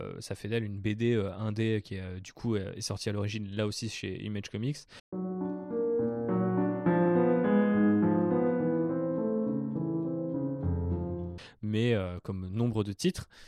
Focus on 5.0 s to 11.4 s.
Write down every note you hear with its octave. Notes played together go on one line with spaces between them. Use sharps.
F#3
D4
A#3
A#2
F#3
D4
F3
B3
G#3
G#2
F3
B3
E3
C4
A3
C#3
E3
C4
C#3
F2
F3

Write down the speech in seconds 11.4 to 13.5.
mais comme nombre de titres,